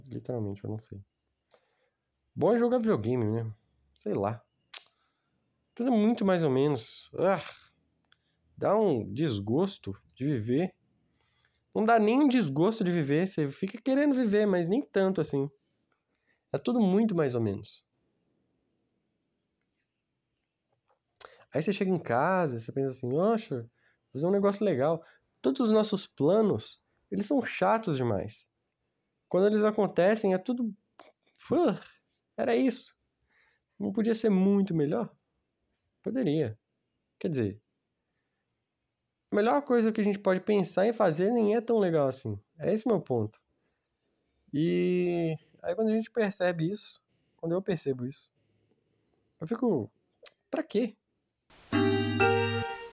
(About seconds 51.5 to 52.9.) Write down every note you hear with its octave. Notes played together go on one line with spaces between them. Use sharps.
G#2 A#3 B3 D4 D#4 G4
G4 A#4 F6 E7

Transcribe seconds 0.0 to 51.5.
Literalmente eu não sei. Bom é jogar videogame, né? Sei lá. Tudo é muito mais ou menos. Ah, dá um desgosto de viver. Não dá nem um desgosto de viver. Você fica querendo viver, mas nem tanto assim. É tudo muito mais ou menos. Aí você chega em casa, você pensa assim, vou fazer um negócio legal. Todos os nossos planos, eles são chatos demais. Quando eles acontecem, é tudo. Era isso. Não podia ser muito melhor? Poderia. Quer dizer, a melhor coisa que a gente pode pensar em fazer nem é tão legal assim. É esse meu ponto. E aí quando a gente percebe isso, quando eu percebo isso, eu fico, pra quê?